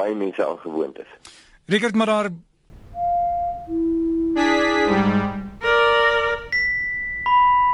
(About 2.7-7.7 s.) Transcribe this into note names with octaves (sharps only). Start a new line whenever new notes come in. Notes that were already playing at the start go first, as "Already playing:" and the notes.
F5
E4
D4 G#4 B6
G#2 G3
A#4 D5
B6
B5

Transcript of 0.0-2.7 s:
baie mense aangewoond is. Richard, maar daar